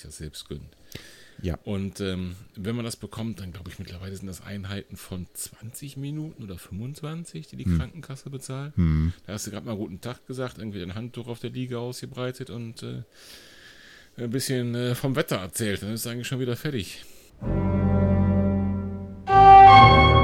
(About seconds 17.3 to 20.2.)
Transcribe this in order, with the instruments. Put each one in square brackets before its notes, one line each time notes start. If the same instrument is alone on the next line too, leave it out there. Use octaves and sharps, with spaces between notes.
[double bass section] F#1 G3
[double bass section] G#1 [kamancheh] G4
[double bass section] D#2 A#2 B3 [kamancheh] C#6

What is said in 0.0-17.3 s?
das selbst gönnt. Ja. Und ähm, wenn man das bekommt, dann glaube ich mittlerweile sind das Einheiten von 20 Minuten oder 25, die die Krankenkasse bezahlt. Hm. Da hast du gerade mal guten Tag gesagt, irgendwie ein Handtuch auf der Liege ausgebreitet und äh, ein bisschen äh, vom Wetter erzählt. Dann ist es eigentlich schon wieder fertig.